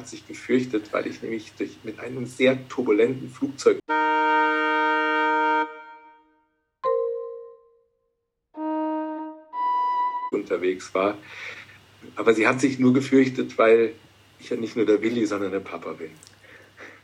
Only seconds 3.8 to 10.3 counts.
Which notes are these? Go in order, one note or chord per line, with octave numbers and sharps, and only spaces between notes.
D#4 A#4
A#4 C5 C6
D#4
B5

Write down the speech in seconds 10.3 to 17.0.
unterwegs war. Aber sie hat sich nur gefürchtet, weil ich ja nicht nur der Willi, sondern der Papa bin.